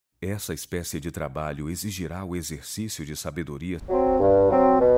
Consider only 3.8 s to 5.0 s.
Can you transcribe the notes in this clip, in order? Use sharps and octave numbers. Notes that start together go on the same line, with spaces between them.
F#3 C4
G2
F#3 C4
B2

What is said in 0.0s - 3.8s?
Essa espécie de trabalho exigirá o exercício de sabedoria